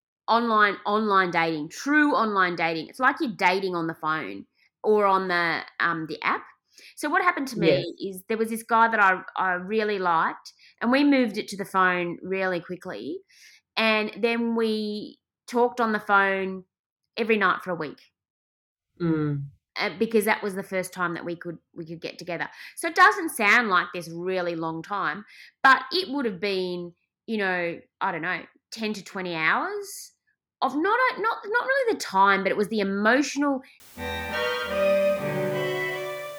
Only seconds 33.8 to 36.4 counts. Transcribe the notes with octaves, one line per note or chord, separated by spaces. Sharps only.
E2 G#3 B3 G5 A5 A#6
A#4 B4 D#5 C#6 F6 G6
D#2 G3 C5 D5 D#5 D#6
B2 D3 F#3 G3 G4
F#4 C5 E5 B5
D5